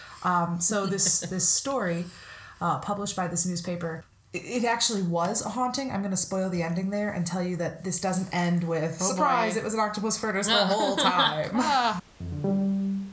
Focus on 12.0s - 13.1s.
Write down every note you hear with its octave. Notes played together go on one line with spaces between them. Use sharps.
F2
D3
G3